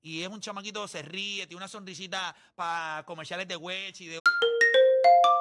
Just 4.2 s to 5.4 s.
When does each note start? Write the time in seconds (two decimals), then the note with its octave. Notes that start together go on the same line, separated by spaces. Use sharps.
4.26 F6
4.42 A#4
4.61 A#6
4.74 C5
5.04 F5
5.24 D6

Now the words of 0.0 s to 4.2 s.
Y es un chamaquito, se ríe, tiene una sonrisita para comerciales de Wedge y de